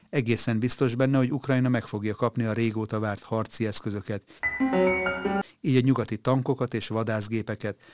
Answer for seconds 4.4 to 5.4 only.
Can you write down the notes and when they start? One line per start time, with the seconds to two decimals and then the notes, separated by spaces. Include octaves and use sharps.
4.43 B6
4.60 C4
4.73 F#3
4.87 C#7
5.06 F6
5.25 G3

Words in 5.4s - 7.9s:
így a nyugati tankokat és vadászgépeket,